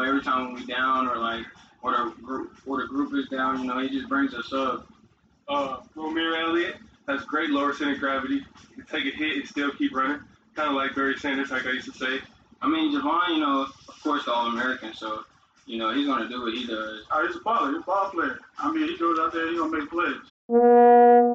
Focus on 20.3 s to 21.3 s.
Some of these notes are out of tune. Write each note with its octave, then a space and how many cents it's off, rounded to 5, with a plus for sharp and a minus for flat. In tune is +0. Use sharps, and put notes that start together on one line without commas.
B3 -45